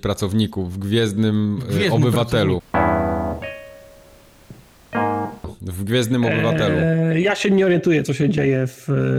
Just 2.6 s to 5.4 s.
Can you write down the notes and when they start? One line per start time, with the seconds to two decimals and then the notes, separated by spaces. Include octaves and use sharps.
2.74 E2 G2 B3 C#4 E4
3.42 C#5 D#5
4.93 G#2 A#3 D#5